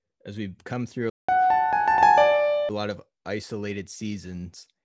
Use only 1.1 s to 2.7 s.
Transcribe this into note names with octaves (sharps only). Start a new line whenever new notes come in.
F#5
A5
G#5
A5
A5
G#5
D5